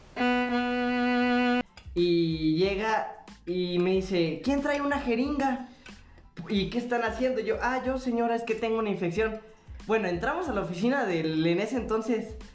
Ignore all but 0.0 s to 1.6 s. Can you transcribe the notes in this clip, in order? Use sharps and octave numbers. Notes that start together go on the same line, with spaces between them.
B3
B3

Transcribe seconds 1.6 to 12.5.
Y llega y me dice, ¿quién trae una jeringa? ¿Y qué están haciendo? Yo, ah, yo señora, es que tengo una infección. Bueno, entramos a la oficina del en ese entonces